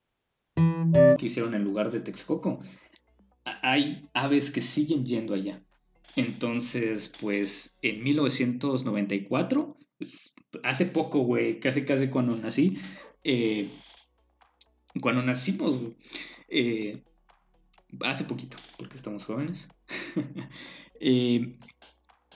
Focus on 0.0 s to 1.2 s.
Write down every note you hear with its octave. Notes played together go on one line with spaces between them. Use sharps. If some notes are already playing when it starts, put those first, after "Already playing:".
E3
C3 D5